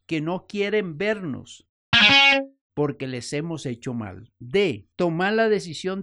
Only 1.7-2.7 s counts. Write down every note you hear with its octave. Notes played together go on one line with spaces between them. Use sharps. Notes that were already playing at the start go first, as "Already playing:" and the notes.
A#3
G#3
C#4